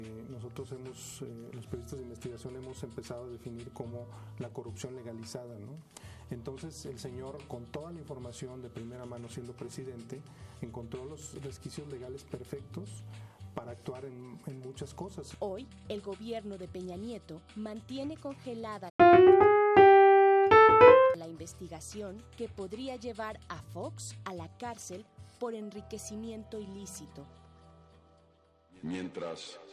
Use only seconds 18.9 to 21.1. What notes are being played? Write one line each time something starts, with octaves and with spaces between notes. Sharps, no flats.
F4
F#4
G4
G#4
G4
A4
A4
B4
C5